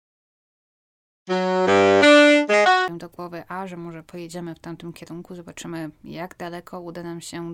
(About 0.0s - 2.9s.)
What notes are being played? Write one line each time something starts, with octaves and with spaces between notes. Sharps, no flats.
F#3
G2
D4
G#3
F#4